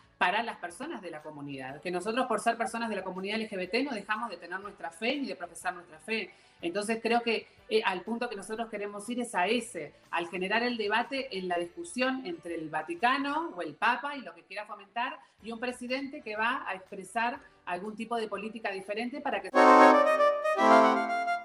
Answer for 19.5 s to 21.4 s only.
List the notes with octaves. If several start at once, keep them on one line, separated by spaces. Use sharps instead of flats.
C4 D#4 F#4 A4 C#5
C5
C#5
D5
D#5
D5
D#5
A3 C4 E4 G4 E5
F5
F#5
F5
F5
F5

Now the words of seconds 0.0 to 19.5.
para las personas de la comunidad. Que nosotros por ser personas de la comunidad LGBT no dejamos de tener nuestra fe ni de profesar nuestra fe. Entonces creo que eh, al punto que nosotros queremos ir es a ese, al generar el debate en la discusión entre el Vaticano o el Papa y lo que quiera fomentar y un presidente que va a expresar algún tipo de política diferente para que